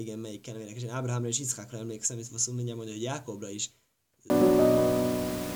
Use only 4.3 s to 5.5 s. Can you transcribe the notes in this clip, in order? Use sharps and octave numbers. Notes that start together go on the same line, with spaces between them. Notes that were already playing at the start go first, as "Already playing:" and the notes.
Already playing: B2 F#3 B3 D4
F#3
B2 D#5
B3